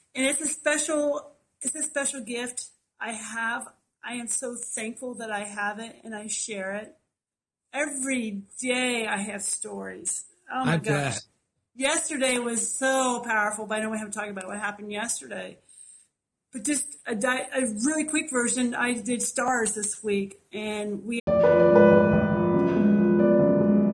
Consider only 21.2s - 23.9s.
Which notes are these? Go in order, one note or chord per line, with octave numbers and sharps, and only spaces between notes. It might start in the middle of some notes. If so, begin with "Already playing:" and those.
A#1 D5
B4
F3
D5
G#2
B4
A#1
A#1
F3
F#2
G#3
F3
B3 D5
F#2
G#3